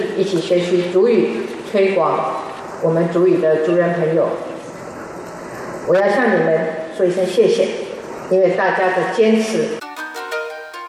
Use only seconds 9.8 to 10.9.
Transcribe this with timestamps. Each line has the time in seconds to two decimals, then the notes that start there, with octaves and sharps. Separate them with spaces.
9.81 D4 F#4
9.96 B3 D#4 C6 G6
10.14 C4 E4 F#4 A#4
10.31 A#4 D#5 F5
10.50 G5
10.74 F4 C#5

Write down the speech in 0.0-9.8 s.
一起学习主语推广我们主语的族人朋友，我要向你们说一声谢谢。因为大家的坚持